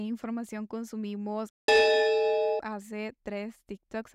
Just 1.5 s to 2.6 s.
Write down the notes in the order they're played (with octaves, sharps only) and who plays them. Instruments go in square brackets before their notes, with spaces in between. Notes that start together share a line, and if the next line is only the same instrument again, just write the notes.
[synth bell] A4 D#5 G#5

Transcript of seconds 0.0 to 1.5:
información consumimos